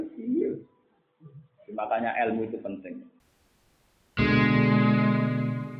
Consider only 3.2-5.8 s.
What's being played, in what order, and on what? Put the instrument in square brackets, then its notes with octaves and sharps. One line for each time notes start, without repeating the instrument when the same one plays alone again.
[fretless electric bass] B2 D3 [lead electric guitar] G#3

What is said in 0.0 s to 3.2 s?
iya. Makanya ilmu itu penting.